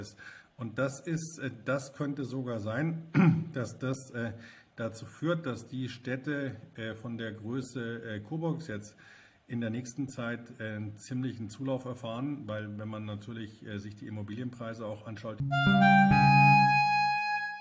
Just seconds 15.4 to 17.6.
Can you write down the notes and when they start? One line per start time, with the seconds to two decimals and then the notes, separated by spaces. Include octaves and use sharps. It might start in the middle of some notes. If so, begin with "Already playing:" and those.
Already playing: C#3
15.52 F5
15.67 G3
15.81 G5
16.11 C#3 G#5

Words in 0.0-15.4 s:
ist. Und das ist, äh, das könnte sogar sein, dass das äh, dazu führt, dass die Städte äh, von der Größe Coburgs jetzt in der nächsten Zeit einen ziemlichen Zulauf erfahren, weil wenn man natürlich sich die Immobilienpreise auch anschaut,